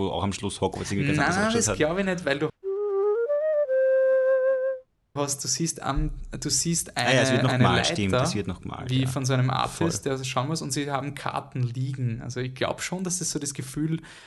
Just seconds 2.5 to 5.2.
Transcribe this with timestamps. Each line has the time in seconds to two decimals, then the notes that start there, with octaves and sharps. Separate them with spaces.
2.64 G4
2.76 G#4
2.90 G4
3.03 G#4
3.15 A#4
3.27 D5
3.41 D#5
3.53 D5
3.67 C5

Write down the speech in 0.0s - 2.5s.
wo auch am Schluss Hogwarts irgendwie ganz Nein, anders das glaube ich nicht, weil du